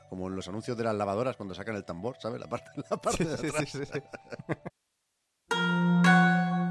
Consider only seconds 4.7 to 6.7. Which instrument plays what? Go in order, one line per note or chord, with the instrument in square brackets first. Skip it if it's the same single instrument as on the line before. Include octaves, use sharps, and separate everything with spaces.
[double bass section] F3 [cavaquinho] A#4
[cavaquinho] C#5 F#5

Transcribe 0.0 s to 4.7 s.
Como en los anuncios de las lavadoras cuando sacan el tambor, ¿sabes? La parte, la parte de atrás. sí, sí, sí.